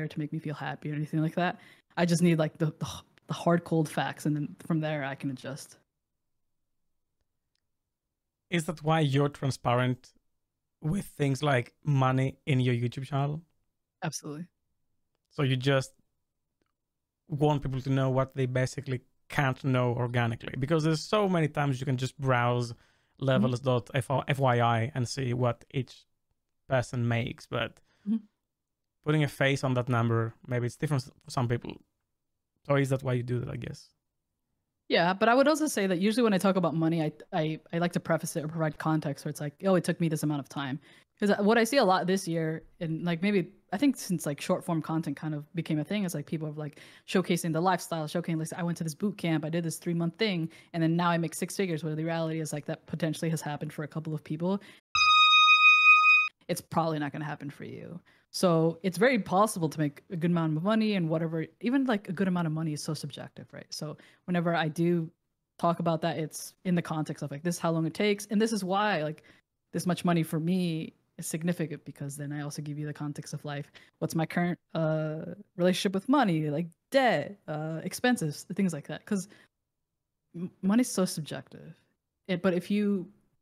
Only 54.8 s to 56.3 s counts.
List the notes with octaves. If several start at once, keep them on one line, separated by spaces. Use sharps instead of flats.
D#6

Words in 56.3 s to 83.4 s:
It's probably not going to happen for you. So it's very possible to make a good amount of money and whatever. Even like a good amount of money is so subjective, right? So whenever I do talk about that it's in the context of like this is how long it takes and this is why like this much money for me is significant because then i also give you the context of life. What's my current uh relationship with money? Like debt uh expenses things like that. Because money's so subjective. It, but if you